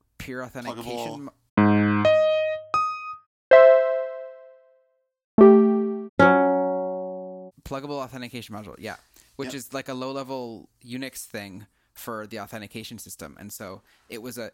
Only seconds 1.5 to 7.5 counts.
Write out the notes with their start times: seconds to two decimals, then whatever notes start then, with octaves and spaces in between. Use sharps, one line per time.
1.57 G#2
2.05 D#5
2.74 D#6
3.51 C5 E5
5.38 A3 G4
6.19 F#3 C#4